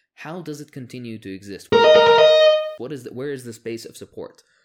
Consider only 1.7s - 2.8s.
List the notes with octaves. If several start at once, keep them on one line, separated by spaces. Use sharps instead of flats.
A#4
D#5
A#4
A#4
D#5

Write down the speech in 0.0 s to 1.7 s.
how does it continue to exist?